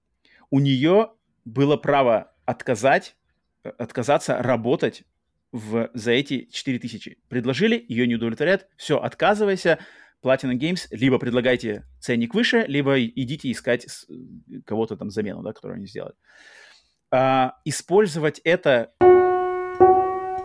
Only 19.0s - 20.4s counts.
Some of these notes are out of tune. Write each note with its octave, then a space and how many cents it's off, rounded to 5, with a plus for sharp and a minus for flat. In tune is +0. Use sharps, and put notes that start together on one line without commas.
F#4 -25
F#4 +20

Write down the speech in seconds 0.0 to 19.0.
У нее было право отказать, э, отказаться работать в, за эти 4000. Предложили, ее не удовлетворяет, все, отказывайся, Platinum Games, либо предлагайте ценник выше, либо идите искать э, кого-то там замену, да, которую они сделают. А, использовать это